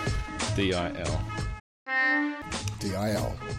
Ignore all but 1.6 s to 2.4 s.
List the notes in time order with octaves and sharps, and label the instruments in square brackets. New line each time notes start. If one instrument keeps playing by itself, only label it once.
[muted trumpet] C4 [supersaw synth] D4